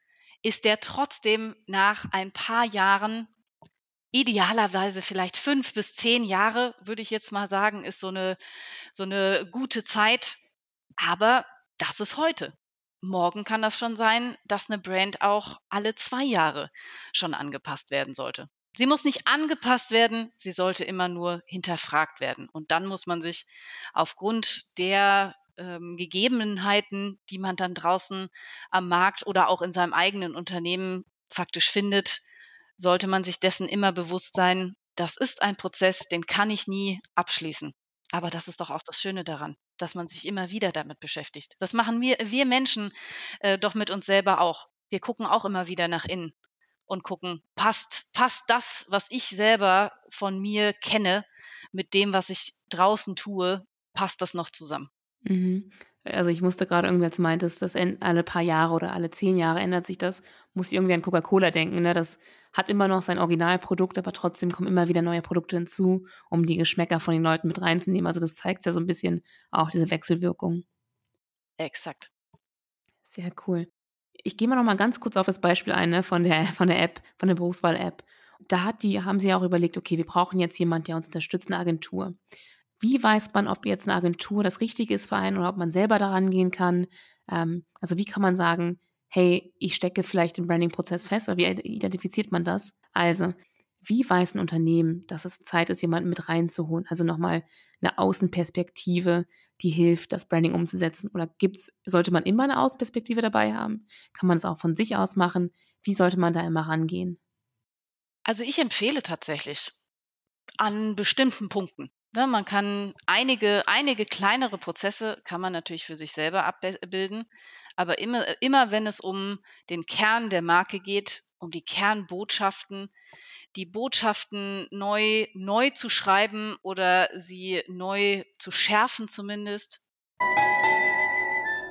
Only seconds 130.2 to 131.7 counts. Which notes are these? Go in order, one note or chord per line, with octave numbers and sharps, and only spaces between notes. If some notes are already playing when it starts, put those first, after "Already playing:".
Already playing: B5 B6
G#5
A5
A6